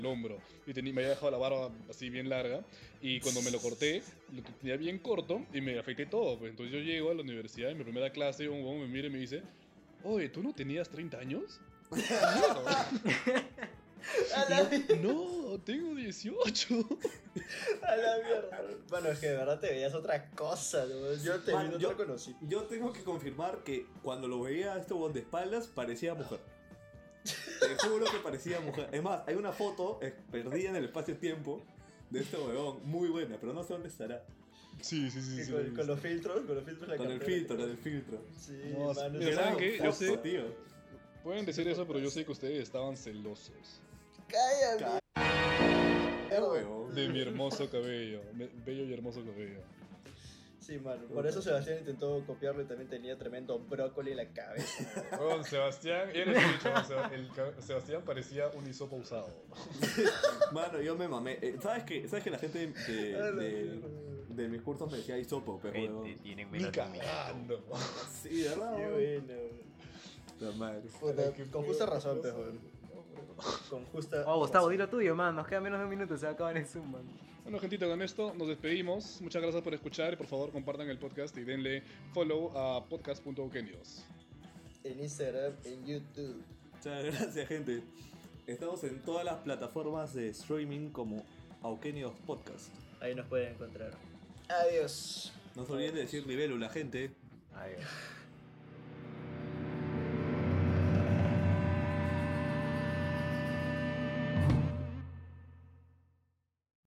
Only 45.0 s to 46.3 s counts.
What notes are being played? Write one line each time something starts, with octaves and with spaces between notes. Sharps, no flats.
G1 D#2 A#4 B4 D#5
A#1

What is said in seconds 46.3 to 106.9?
mierda. huevón. de mi hermoso cabello. bello y hermoso cabello. Sí, mano. Por eso Sebastián intentó copiarlo y también tenía tremendo brócoli en la cabeza. Bueno, Sebastián, eres dicho, o sea, el ca- Sebastián parecía un hisopo usado. Mano, yo me mamé. Eh, ¿Sabes qué? ¿Sabes que la gente de, A la de, mis cursos me decía hisopo, pero Gente, tienen menos cagando. Sí, ¿verdad? Qué huevón? bueno, weón. La madre. Puta, Con justa razón, weón. Con justa. Oh, Gustavo, dilo tuyo, man. Nos queda menos de un minuto, se va a acabar el Zoom, man. Bueno, gentita, con esto nos despedimos. Muchas gracias por escuchar y por favor compartan el podcast y denle follow a podcast.ukenios. En Instagram, en YouTube. Muchas gracias, gente. Estamos en todas las plataformas de streaming como Aukenios Podcast. Ahí nos pueden encontrar. Adiós. No se olviden de decir libélula, gente. Adiós.